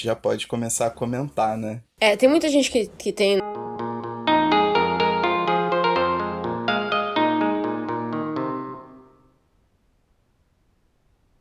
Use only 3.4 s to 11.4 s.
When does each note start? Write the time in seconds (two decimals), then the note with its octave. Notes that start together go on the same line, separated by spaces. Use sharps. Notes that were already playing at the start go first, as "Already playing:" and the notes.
Already playing: G#3 G#4
3.55 A#2
3.79 A#2
4.04 A#2
4.27 F2 D#4
4.51 G#3 G#4
4.75 F2 A#4
5.00 G#3 A#4
5.23 F3 F4
5.48 F3 G#4
5.72 F3 C5
5.84 A#4
5.96 F2 C5
6.20 G#3
6.44 A#2
6.68 G#3 F5
6.92 G#3 D#5
7.16 A#2 D#4
7.41 G#3
7.64 A#2
7.89 A#2
8.13 D#3
8.36 C3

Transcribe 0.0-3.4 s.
já pode começar a comentar, né? É, tem muita gente que, que tem, em